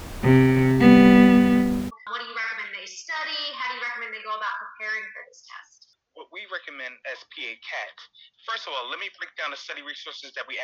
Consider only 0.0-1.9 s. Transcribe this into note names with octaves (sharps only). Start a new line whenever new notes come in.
C3
G3 B3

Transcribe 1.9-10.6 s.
What do you recommend they study? How do you recommend they go about preparing for this test? What we recommend as PA CAT, first of all, let me break down the study resources that we